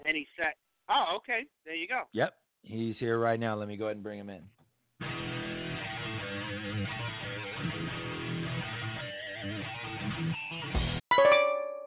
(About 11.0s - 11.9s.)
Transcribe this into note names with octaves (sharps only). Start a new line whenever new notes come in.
B5
C#5
D5
D6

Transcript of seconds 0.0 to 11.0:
And he said, "Oh, okay, there you go." Yep. He's here right now. Let me go ahead and bring him in.